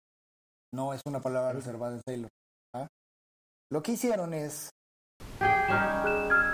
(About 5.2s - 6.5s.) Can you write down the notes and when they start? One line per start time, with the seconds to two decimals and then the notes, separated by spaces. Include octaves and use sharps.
5.41 G4 G#4 G5
5.68 G3 C#4 D#4 F6 E7
6.04 G#4 F#6 E7
6.30 E6 F6 G#6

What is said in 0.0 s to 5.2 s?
No es una palabra reservada en Ceylon. ¿ah? Lo que hicieron es,